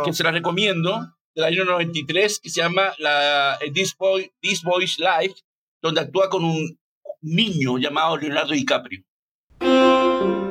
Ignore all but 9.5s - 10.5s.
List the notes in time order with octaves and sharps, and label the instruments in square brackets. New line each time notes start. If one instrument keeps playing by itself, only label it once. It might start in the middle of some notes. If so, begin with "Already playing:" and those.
[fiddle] C4 [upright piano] F4
[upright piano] F4
F4
G3